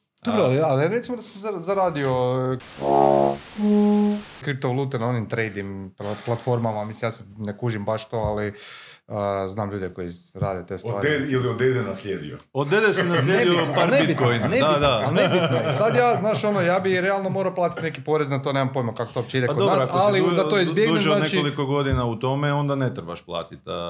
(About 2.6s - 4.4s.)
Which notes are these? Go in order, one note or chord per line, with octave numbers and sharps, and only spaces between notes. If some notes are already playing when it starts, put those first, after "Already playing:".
C#2
G#3